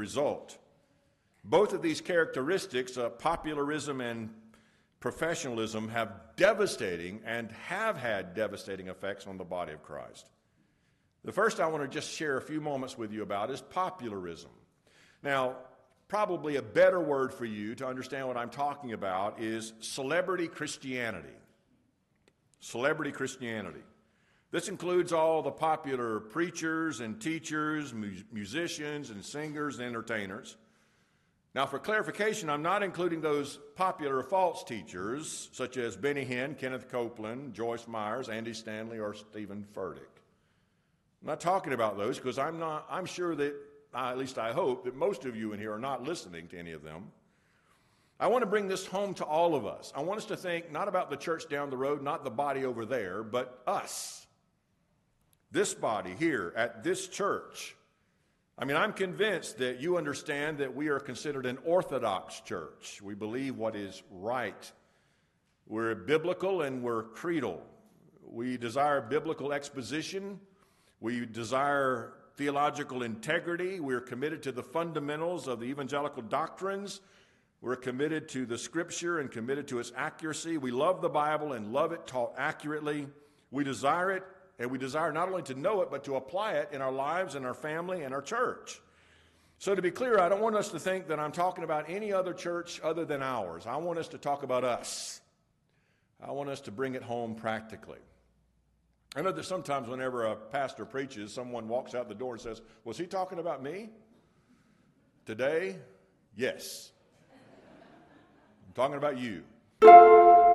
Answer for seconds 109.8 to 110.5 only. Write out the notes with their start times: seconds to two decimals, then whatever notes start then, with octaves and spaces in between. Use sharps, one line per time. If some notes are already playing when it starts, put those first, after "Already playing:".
109.82 A4
109.85 F4
109.87 F5